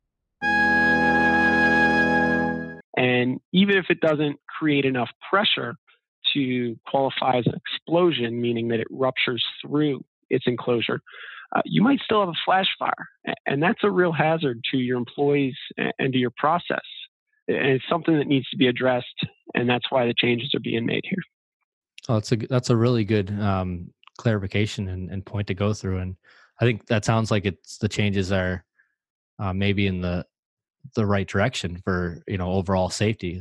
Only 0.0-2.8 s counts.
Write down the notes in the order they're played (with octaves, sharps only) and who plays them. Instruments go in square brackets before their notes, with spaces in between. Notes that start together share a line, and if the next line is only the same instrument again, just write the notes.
[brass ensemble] E2 C3 G#3 [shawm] G#5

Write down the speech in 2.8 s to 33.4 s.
And even if it doesn't create enough pressure to qualify as an explosion, meaning that it ruptures through its enclosure, uh, you might still have a flash fire. And that's a real hazard to your employees and to your process. And it's something that needs to be addressed. And that's why the changes are being made here. Oh, that's a, that's a really good um, clarification and, and point to go through. And I think that sounds like it's the changes are uh, maybe in the the right direction for you know overall safety.